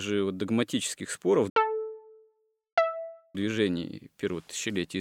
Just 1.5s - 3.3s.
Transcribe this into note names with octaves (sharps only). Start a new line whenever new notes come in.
A4
E5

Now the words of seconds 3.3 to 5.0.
движений первого тысячелетия